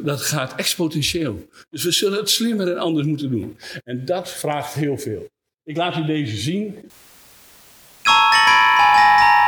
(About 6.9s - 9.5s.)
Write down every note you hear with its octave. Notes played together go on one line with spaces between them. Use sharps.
A5 A#5 C#6 E6 G#6 D#7
A6 A#6 C#7 F#7
B5 G#6 D7
G#5 B5
G#5 A#6
A#5 A#6